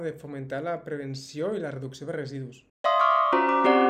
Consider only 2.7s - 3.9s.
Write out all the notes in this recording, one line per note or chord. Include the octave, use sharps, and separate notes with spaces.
D5 E5 F5 C6 D#6
C#6 D6 F6
C#4 F4 F#4 C5 A#5
D6
C4 G4 C5 D5 F#5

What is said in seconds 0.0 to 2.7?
de fomentar la prevenció i la reducció de residus,